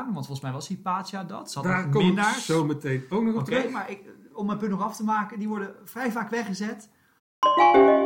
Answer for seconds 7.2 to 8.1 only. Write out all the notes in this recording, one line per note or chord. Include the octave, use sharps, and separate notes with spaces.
D5 C6
F4 F5 G#5 C#6
C#4 G4 C5 E5
D#5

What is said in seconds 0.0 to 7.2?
Want volgens mij was Hypatia dat. Ze had Daar kom ik zo meteen ook nog op Oké, terug. maar ik, om mijn punt nog af te maken, die worden vrij vaak weggezet